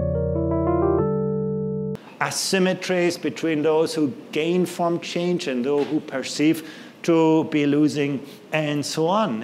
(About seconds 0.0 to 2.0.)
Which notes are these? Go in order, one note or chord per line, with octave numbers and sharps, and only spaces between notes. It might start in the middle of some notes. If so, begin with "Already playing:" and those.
Already playing: E2 C#3 F3 C#5 D5
A#4
E4
E4
F4
G4
D3 G3 A4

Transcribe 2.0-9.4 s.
asymmetries between those who gain from change and those who perceive to be losing, and so on.